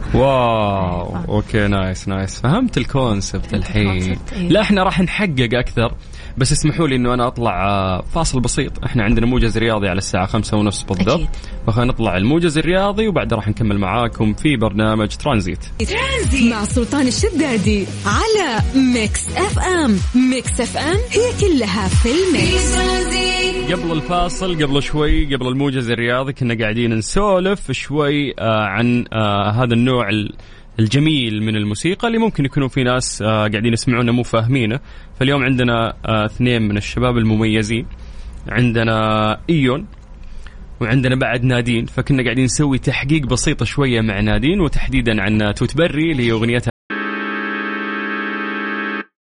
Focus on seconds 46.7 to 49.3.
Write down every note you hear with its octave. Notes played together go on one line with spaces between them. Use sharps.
G#3 C#4 D#4 E4 G4 A4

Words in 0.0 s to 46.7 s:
wow OK nice nice. فهمت ال concept الحين. إيه. لا إحنا راح نحقق أكثر. بس اسمحوا لي إنه أنا أطلع آه، فاصل بسيط. إحنا عندنا موجز رياضي على الساعة خمسة ونص بالضبط. فخلينا نطلع الموجز الرياضي وبعدها راح نكمل معاكم في برنامج ترانزيت. ترانزيت مع سلطان الشدادي على Mix FM. Mix FM هي كلها في ال mix. قبل الفاصل قبل شوي قبل الموجز الرياضي كنا قاعدين نسولف شوي آه عن آه هذا النوع ال- الجميل من الموسيقى اللي ممكن يكونوا في ناس آه قاعدين يسمعونه مو فاهمينه فاليوم عندنا آه اثنين من الشباب المميزين. عندنا إيون وعندنا بعد نادين. فكنا قاعدين نسوي تحقيق بسيطة شوية مع نادين وتحديدا عن توت بري اللي هي أغنيتها